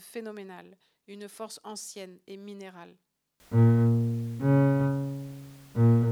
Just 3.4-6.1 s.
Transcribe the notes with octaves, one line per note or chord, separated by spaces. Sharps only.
A#2
C#3
A#2